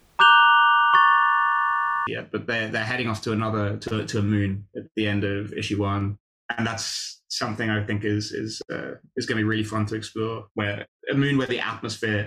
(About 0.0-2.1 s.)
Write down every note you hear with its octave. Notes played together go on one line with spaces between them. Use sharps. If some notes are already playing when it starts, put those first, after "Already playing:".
A#5 D6 F#6 G6 F7 G7
C#6 A6